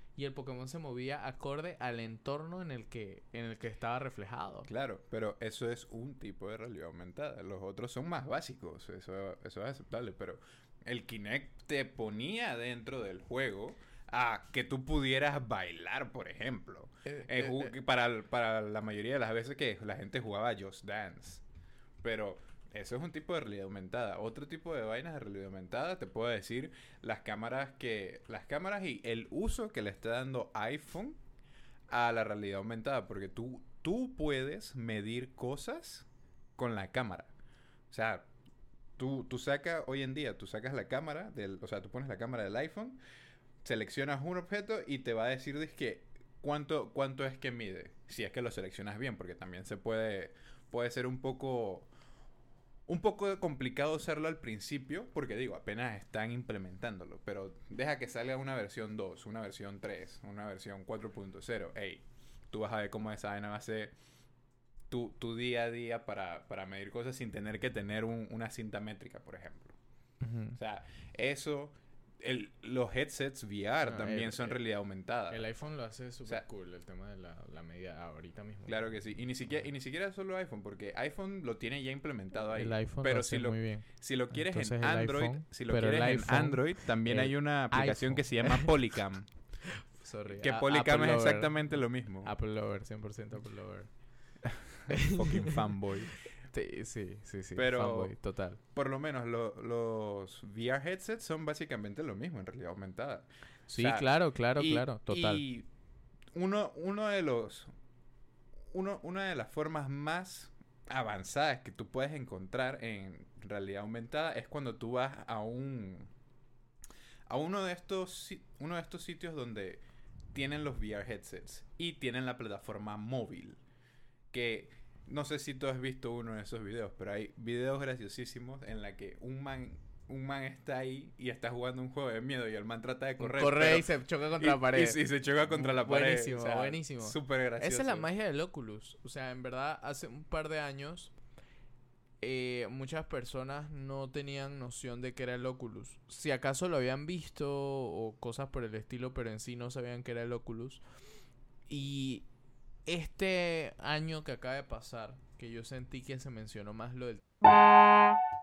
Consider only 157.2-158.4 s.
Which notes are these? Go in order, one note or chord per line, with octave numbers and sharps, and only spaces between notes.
G#3 F#5 A5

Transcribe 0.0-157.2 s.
Y el Pokémon se movía acorde al entorno en el que, en el que estaba reflejado. Claro, pero eso es un tipo de realidad aumentada. Los otros son más básicos, eso, eso es aceptable, pero el Kinect te ponía dentro del juego a que tú pudieras bailar, por ejemplo. Eh, Eh, eh, para, para la mayoría de las veces que la gente jugaba Just Dance. Pero eso es un tipo de realidad aumentada. Otro tipo de vainas de realidad aumentada, te puedo decir, las cámaras que. Las cámaras y el uso que le está dando iPhone a la realidad aumentada. Porque tú, tú puedes medir cosas con la cámara. O sea, tú, tú sacas, hoy en día, tú sacas la cámara, del, o sea, tú pones la cámara del iPhone, seleccionas un objeto y te va a decir que cuánto, cuánto es que mide. Si es que lo seleccionas bien, porque también se puede, puede ser un poco, un poco complicado usarlo al principio, porque digo, apenas están implementándolo, pero deja que salga una versión 2, una versión 3, una versión 4.0, hey, tú vas a ver cómo esa vaina va a ser tu, tu día a día para, para medir cosas sin tener que tener un- una cinta métrica, por ejemplo. O sea, eso, el, los headsets VR No, también el- son realidad aumentada. El iPhone lo hace súper sea, cool, el tema de la, la medida ahorita mismo. Claro que sí. Y ni siquiera, y ni siquiera solo iPhone, porque iPhone lo tiene ya implementado ahí. El iPhone pero lo si lo, muy bien. si lo quieres Entonces, en Android, iPhone, si lo quieres en Android, también hay una aplicación iPhone. que se llama Polycam. Sorry. que Polycam Apple es lover. exactamente lo mismo. Apple Lover, 100% Apple Lover. Fucking fanboy. Sí, sí, sí, sí. Pero- fanboy, total. Por lo menos lo- los VR headsets son básicamente lo mismo en realidad aumentada. Sí, sea, claro, claro, Y- claro, total. Y uno, uno de los. Uno, una de las formas más avanzadas que tú puedes encontrar en realidad aumentada es cuando tú vas a un. a uno de estos. uno de estos sitios donde tienen los VR headsets y tienen la plataforma móvil. Que no sé si tú has visto uno de esos videos, pero hay videos graciosísimos en la que un man. Un man está ahí y está jugando un juego de miedo y el man trata de correr. Corre y se choca contra y, la pared. Y, se choca contra la pared. Buenísimo, o sea, buenísimo. Súper gracioso. Esa es la magia del Oculus. O sea, en verdad, hace un par de años, eh, muchas personas no tenían noción de que era el Oculus. Si acaso lo habían visto o cosas por el estilo, pero en sí no sabían que era el Oculus. Y este año que acaba de pasar, que yo sentí que se mencionó más lo del